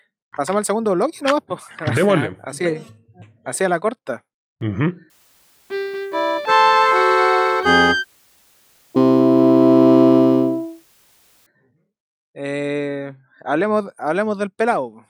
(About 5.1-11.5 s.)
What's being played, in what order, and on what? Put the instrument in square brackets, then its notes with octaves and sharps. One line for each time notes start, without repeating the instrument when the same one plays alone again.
[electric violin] G4
[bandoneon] E4 [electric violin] D5
[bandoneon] A4 C5 [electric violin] A5 C6
[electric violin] F#4 F#5
[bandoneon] F2 G#4 [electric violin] G6
[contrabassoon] C3 [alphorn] E4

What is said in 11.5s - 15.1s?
Eh, hablemos, hablemos del pelado.